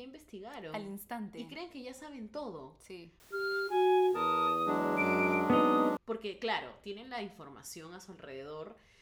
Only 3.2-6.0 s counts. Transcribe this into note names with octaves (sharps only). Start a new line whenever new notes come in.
G4 F6
F#4 G#5
E2 A#4 A5 D#6
F#3 G#3 D4
F#2 D7
B3 C4 D#4 D#6